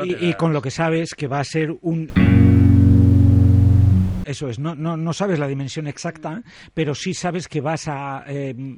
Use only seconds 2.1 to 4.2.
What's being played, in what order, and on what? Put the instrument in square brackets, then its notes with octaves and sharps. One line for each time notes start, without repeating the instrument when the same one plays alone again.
[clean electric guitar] F#2 A#2